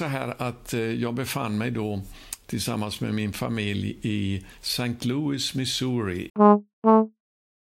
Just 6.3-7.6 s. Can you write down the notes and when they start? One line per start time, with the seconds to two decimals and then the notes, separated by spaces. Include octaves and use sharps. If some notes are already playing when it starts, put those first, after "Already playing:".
6.38 G#3
6.85 A3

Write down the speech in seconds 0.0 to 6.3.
här att eh, jag befann mig då tillsammans med min familj i St. Louis, Missouri